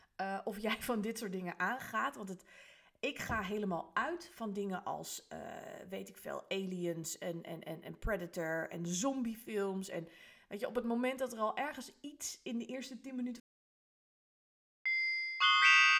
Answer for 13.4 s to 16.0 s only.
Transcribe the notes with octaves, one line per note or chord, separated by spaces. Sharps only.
C7
C#6 D#6 F#6 C7 G7
G6 B6 C#7 D7 E7 F7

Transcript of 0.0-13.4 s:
uh, of jij van dit soort dingen aangaat. Want het, ik ga helemaal uit van dingen als, uh, weet ik veel, aliens en, en, en, en Predator en zombiefilms. En weet je, op het moment dat er al ergens iets in de eerste 10 minuten